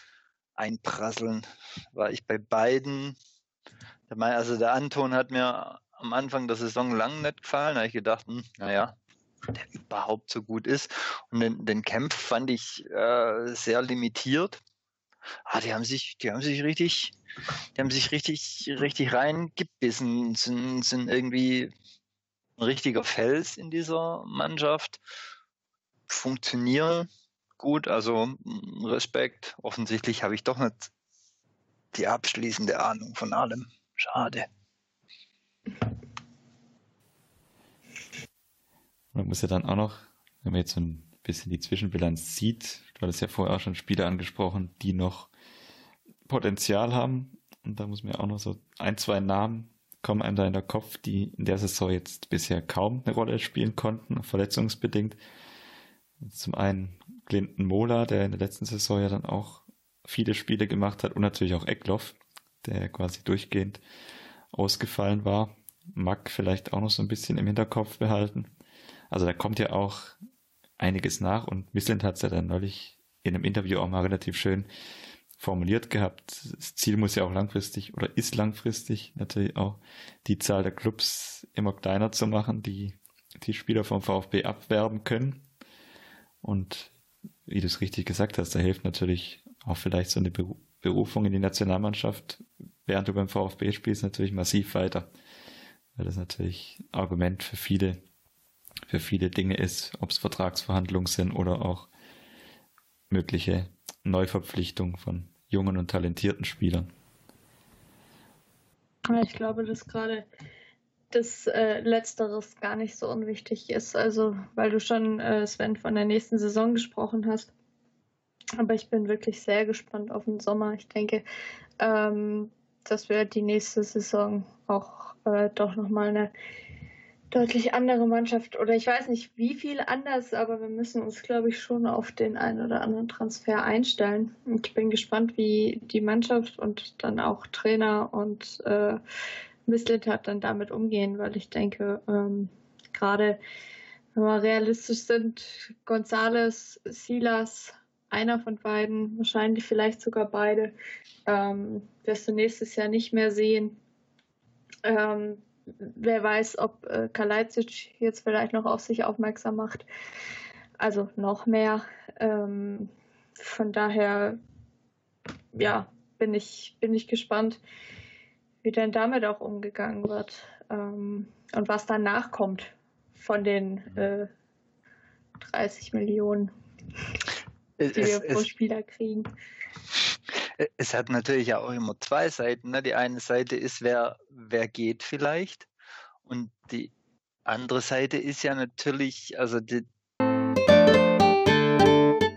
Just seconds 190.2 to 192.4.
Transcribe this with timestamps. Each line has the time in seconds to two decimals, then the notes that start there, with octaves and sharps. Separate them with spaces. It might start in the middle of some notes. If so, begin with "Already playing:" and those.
Already playing: A2 A3 C4 C5
190.56 C5
190.67 F3 A3 D4 D5
190.87 A4
190.94 C5
191.20 G4
191.46 D3 A3 D4 A4
191.79 G4
191.86 A4
192.21 A4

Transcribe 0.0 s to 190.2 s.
einprasseln, weil ich bei beiden, also der Anton hat mir am Anfang der Saison lang nicht gefallen, da habe ich gedacht, hm, naja, der überhaupt so gut ist. Und den, den Kampf fand ich äh, sehr limitiert. Ah, die haben sich, die haben sich richtig, die haben sich richtig, richtig reingebissen, sind, sind irgendwie ein richtiger Fels in dieser Mannschaft, funktionieren gut, also Respekt. Offensichtlich habe ich doch nicht die abschließende Ahnung von allem. Schade. Man muss ja dann auch noch, wenn man jetzt so ein bisschen die Zwischenbilanz sieht, du hattest ja vorher auch schon Spieler angesprochen, die noch Potenzial haben. Und da muss ja auch noch so ein, zwei Namen kommen einem da in der Kopf, die in der Saison jetzt bisher kaum eine Rolle spielen konnten, verletzungsbedingt. Zum einen Clinton Mola, der in der letzten Saison ja dann auch viele Spiele gemacht hat und natürlich auch Eckloff, der quasi durchgehend ausgefallen war. Mack vielleicht auch noch so ein bisschen im Hinterkopf behalten. Also da kommt ja auch einiges nach und Missland hat es ja dann neulich in einem Interview auch mal relativ schön formuliert gehabt. Das Ziel muss ja auch langfristig oder ist langfristig natürlich auch die Zahl der Clubs immer kleiner zu machen, die die Spieler vom VfB abwerben können. Und wie du es richtig gesagt hast, da hilft natürlich auch vielleicht so eine Berufung in die Nationalmannschaft, während du beim VfB spielst, natürlich massiv weiter. Weil das natürlich Argument für viele für viele Dinge ist, ob es Vertragsverhandlungen sind oder auch mögliche Neuverpflichtungen von jungen und talentierten Spielern. Ich glaube, dass gerade das äh, Letzteres gar nicht so unwichtig ist. Also, weil du schon, äh, Sven, von der nächsten Saison gesprochen hast. Aber ich bin wirklich sehr gespannt auf den Sommer. Ich denke, ähm, dass wir die nächste Saison auch äh, doch nochmal eine deutlich andere Mannschaft oder ich weiß nicht wie viel anders, aber wir müssen uns, glaube ich, schon auf den einen oder anderen Transfer einstellen. Und ich bin gespannt, wie die Mannschaft und dann auch Trainer und äh, Misslintat dann damit umgehen, weil ich denke, ähm, gerade wenn wir realistisch sind, Gonzales, Silas, einer von beiden, wahrscheinlich vielleicht sogar beide, ähm, wirst du nächstes Jahr nicht mehr sehen. Ähm, wer weiß, ob äh, Kalajdzic jetzt vielleicht noch auf sich aufmerksam macht. Also noch mehr. Ähm, von daher, ja, bin ich, bin ich gespannt, wie denn damit auch umgegangen wird ähm, und was danach kommt von den äh, 30 Millionen, die es, wir pro Spieler kriegen es hat natürlich auch immer zwei Seiten. Ne? Die eine Seite ist, wer, wer geht vielleicht. Und die andere Seite ist ja natürlich, also die,